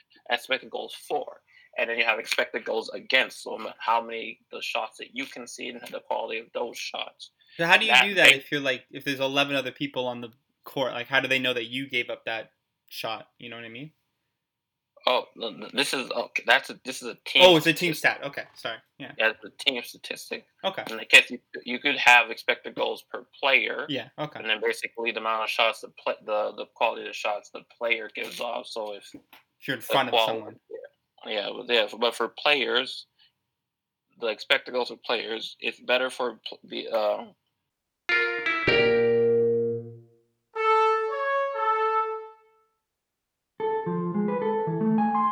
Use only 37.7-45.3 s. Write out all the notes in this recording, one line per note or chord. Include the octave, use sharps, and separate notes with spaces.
F4 A#4
E4
A#2 G4 A#4
A4
C#5
A4
A4
F3
G#3
B4
A4
E3
A3
G#5
C6